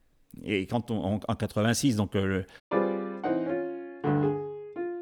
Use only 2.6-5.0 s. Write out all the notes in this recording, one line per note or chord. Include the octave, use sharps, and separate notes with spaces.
G3 C4 F4 G#4 B4 D5
E3 C4 D#4 F#5
C#4 F4
D2 G2 D3
G#4
F4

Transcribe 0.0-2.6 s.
et quand on, en, en 86, donc euh,